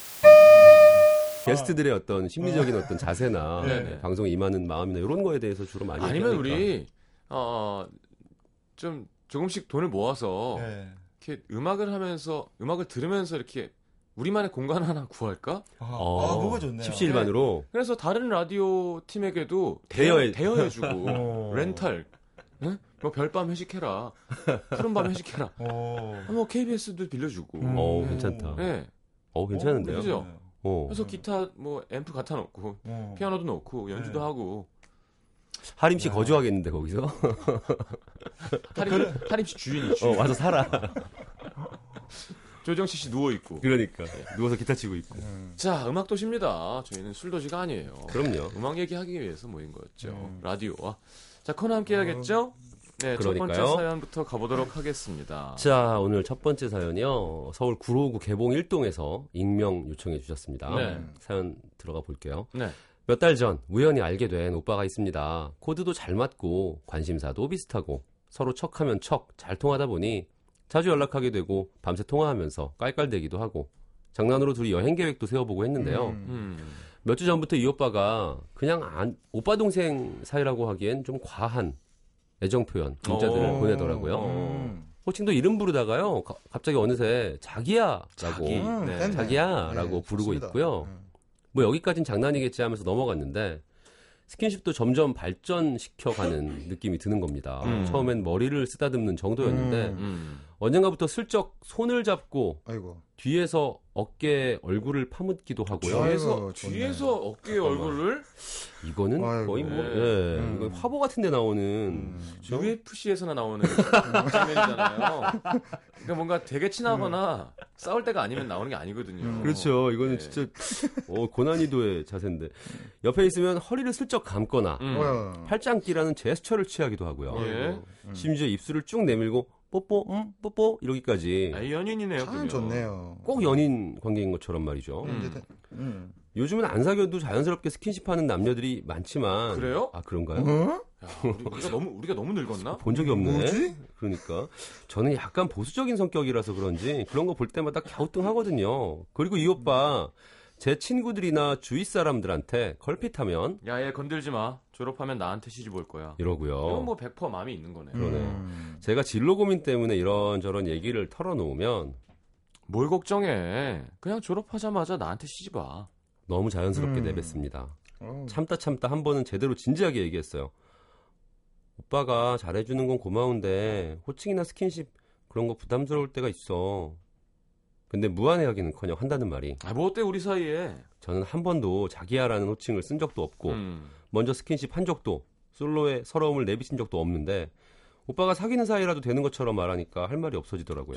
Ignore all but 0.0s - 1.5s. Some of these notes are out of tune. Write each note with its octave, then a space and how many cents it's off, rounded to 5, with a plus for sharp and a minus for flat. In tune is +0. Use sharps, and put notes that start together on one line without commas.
D#5 -35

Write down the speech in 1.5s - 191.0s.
게스트들의 어떤 심리적인 어떤 자세나 네네. 방송에 임하는 마음이나 이런 거에 대해서 주로 많이 아니면 얘기하니까. 우리, 어, 좀 조금씩 돈을 모아서, 예. 이렇게 음악을 하면서, 음악을 들으면서 이렇게 우리만의 공간 하나 구할까? 아, 어, 아, 그거 좋네요. 십시일반으로 그래서 다른 라디오 팀에게도 대여해- 대여, 대여해주고, 어. 렌탈, 응? 뭐 별밤 회식해라, 푸른밤 회식해라, 어. 아, 뭐 KBS도 빌려주고, 음. 어, 네. 괜찮다. 네. 어, 괜찮은데요? 그죠? 어. 그래서 기타 뭐 앰프 갖다 놓고 어. 피아노도 놓고 연주도 네. 하고 하림 씨 거주하겠는데 거기서? 하림 하림 씨 주인이 어, 주인. 와서 살아. 조정치 씨 누워 있고. 그러니까 누워서 기타 치고 있고. 자 음악 도시입니다. 저희는 술 도시가 아니에요. 그럼요. 음악 얘기하기 위해서 모인 거였죠. 음. 라디오와 자 코너 함께 해야겠죠? 네, 첫 번째 그러니까요. 사연부터 가보도록 하겠습니다. 자, 오늘 첫 번째 사연이요. 서울 구로구 개봉 1동에서 익명 요청해 주셨습니다. 네. 사연 들어가 볼게요. 네. 몇 달 전 우연히 알게 된 오빠가 있습니다. 코드도 잘 맞고 관심사도 비슷하고 서로 척하면 척 잘 통하다 보니 자주 연락하게 되고 밤새 통화하면서 깔깔대기도 하고 장난으로 둘이 여행 계획도 세워보고 했는데요. 음. 음. 몇주 전부터 이 오빠가 그냥 안- 오빠 동생 사이라고 하기엔 좀 과한 애정 표현 문자들을 어. 보내더라고요. 음. 호칭도 이름 부르다가요. 가- 갑자기 어느새 자기야라고 자기. 음, 네. 자기야라고 네, 부르고 좋습니다. 있고요. 음. 뭐 여기까진 장난이겠지 하면서 넘어갔는데 스킨십도 점점 발전시켜가는 느낌이 드는 겁니다. 음. 처음엔 머리를 쓰다듬는 정도였는데 음. 음. 언젠가부터 슬쩍 손을 잡고 아이고. 뒤에서 어깨에 얼굴을 파묻기도 하고요. 뒤에서. 뒤에서 어깨 얼굴을 이거는 아이고. 거의 뭐 네. 예, 음. 이거 화보 같은데 나오는 음. UFC에서나 나오는 장면이잖아요. 그러니까 뭔가 되게 친하거나 싸울 때가 아니면 나오는 게 아니거든요. 음. 그렇죠. 이거는 네. 진짜 어, 고난이도의 자세인데 옆에 있으면 허리를 슬쩍 감거나 음. 어. 팔짱끼라는 제스처를 취하기도 하고요. 예. 심지어 입술을 쭉 내밀고 뽀뽀, 음, 뽀뽀 이러기까지 아, 연인이네요. 참 그죠? 좋네요. 꼭 연인 관계인 것처럼 말이죠. 음. 다- 음. 요즘은 안 사귀어도 자연스럽게 스킨십하는 남녀들이 많지만 그래요? 아 그런가요? 어? 야, 우리, 우리가 너무 우리가 너무 늙었나? 본 적이 없네. 뭐지? 그러니까 저는 약간 보수적인 성격이라서 그런지 그런 거 볼 때마다 갸우뚱하거든요. 그리고 이 오빠 제 친구들이나 주위 사람들한테 걸핏하면 야, 얘 건들지 마. 졸업하면 나한테 시집 올 거야. 이러고요. 이건 뭐 100% 마음이 있는 거네. 그러네. 음. 제가 진로 고민 때문에 이런저런 얘기를 털어놓으면 뭘 걱정해? 그냥 졸업하자마자 나한테 시집 와. 너무 자연스럽게 음. 내뱉습니다. 어. 참다 참다 한 번은 제대로 진지하게 얘기했어요. 오빠가 잘해주는 건 고마운데 호칭이나 스킨십 그런 거 부담스러울 때가 있어. 근데 무안해하기는커녕 한다는 말이 아, 뭐 어때 우리 사이에? 저는 한 번도 자기야라는 호칭을 쓴 적도 없고 음. 먼저 스킨십 한 적도 솔로의 서러움을 내비친 적도 없는데 오빠가 사귀는 사이라도 되는 것처럼 말하니까 할 말이 없어지더라고요.